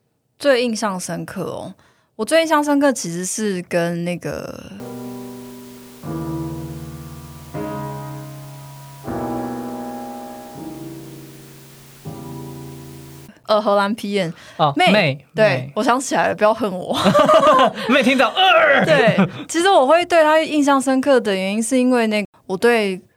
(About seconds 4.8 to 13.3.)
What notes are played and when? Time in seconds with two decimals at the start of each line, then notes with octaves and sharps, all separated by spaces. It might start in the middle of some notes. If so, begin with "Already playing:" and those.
Already playing: B2 G3 B3 G4 A#4
6.03 D#2 C#3 E3
7.54 C#3 G#3 D#4
9.04 B1 B2 A#3 E4 G4
10.55 C#3 E3 G3 A#3 D#4
12.05 E2 C#3 G3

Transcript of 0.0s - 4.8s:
最印象深刻哦，我最印象深刻其实是跟那个